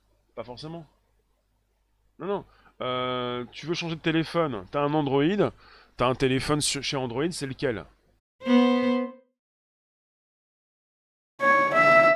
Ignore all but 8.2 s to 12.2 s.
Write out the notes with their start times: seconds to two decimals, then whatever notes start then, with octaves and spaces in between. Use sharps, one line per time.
8.43 B3 C5
11.41 C#5
11.73 E5